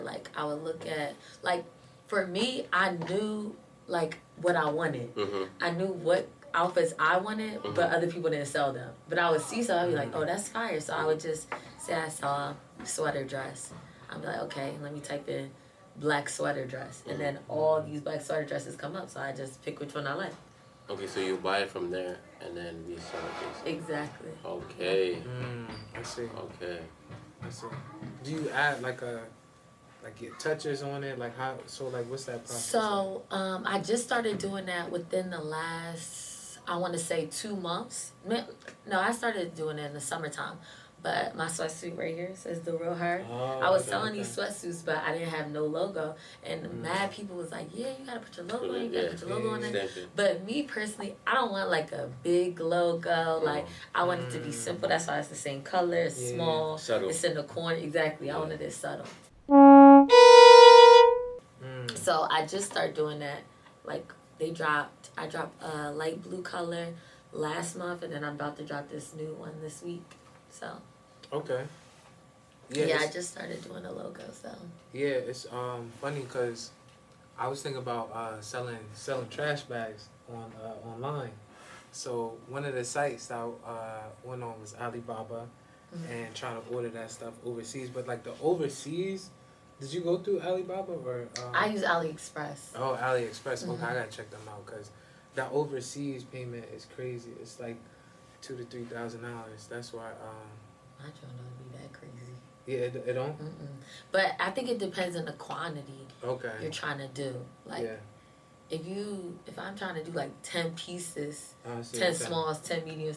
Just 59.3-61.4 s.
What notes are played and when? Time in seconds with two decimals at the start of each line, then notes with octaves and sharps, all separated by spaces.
59.51 C#4
60.11 A#4 B4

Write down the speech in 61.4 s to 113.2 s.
Mm. So I just started doing that. Like they dropped, I dropped a light blue color last month, and then I'm about to drop this new one this week. So Okay. Yeah, Yeah. I just started doing the logo. So yeah. It's um funny because I was thinking about uh, selling selling trash bags on uh, online. So one of the sites that I uh, went on was Alibaba, Mhm. and trying to order that stuff overseas. But like the overseas, did you go through Alibaba or? Um, I use AliExpress. Oh, AliExpress. Okay, Mhm. I gotta check them out because that overseas payment is crazy. It's like two to three thousand dollars. That's why. Um, My joint don't be that crazy. Yeah, it, it don't. Mm-mm. But I think it depends on the quantity Okay. you're trying to do. Like yeah. if you, if I'm trying to do like ten pieces, 10 what smalls, 10 mediums,